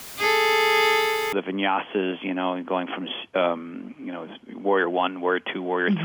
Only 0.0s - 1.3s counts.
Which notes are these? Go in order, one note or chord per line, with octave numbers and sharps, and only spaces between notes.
G#4 A4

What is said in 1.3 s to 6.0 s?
the vinyasas, you know, going from um, you know warrior one, warrior two, warrior mm-hmm.